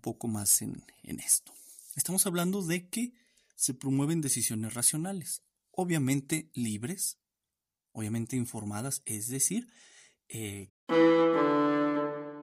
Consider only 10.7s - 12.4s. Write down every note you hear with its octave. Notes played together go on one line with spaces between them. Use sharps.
E3
D3